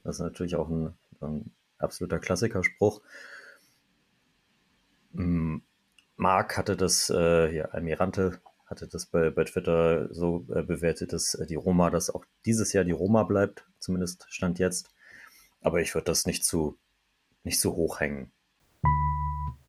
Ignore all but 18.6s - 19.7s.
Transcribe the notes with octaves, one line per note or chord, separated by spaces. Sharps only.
D2 B5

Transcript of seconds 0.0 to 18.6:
Das ist natürlich auch ein, ein absoluter Klassikerspruch. Hm, Marc hatte das, äh, hier, Almirante hatte das bei, bei Twitter so äh, bewertet, dass äh, die Roma, dass auch dieses Jahr die Roma bleibt, zumindest stand jetzt. Aber ich würde das nicht zu, nicht zu hoch hängen.